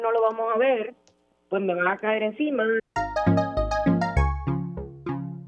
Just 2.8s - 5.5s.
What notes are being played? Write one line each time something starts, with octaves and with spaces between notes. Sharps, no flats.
G#1 F5 A#5
D#5 G#5
G#2 F3 A#3 C#4
D#5 G#5
G#1 D#5
D#5 G#5
G#2 F3 A#3 C#4
F5 A#5
C#2 G#5 C#6
C#3 F3
C#2
C#3 F3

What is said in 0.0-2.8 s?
y no lo vamos a ver, pues me van a caer encima.